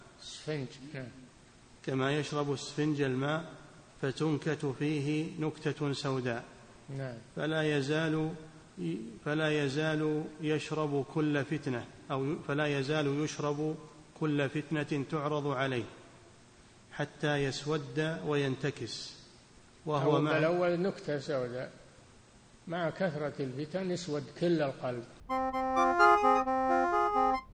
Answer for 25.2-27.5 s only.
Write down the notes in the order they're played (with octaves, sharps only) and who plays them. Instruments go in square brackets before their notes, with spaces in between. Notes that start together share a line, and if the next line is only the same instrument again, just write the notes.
[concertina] C4 C6
C4 C6
F4 D6
G#4 F6
D#6
C4
D#6
C4
F4
G#4
C4
C6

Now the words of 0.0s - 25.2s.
السفنج نعم. كما يشرب السفنج الماء فتنكت فيه نكتة سوداء. نعم. فلا يزال فلا يزال يشرب كل فتنة أو فلا يزال يشرب كل فتنة تعرض عليه حتى يسود وينتكس. وهو مع الأول نكتة سوداء. مع كثرة الفتن يسود كل القلب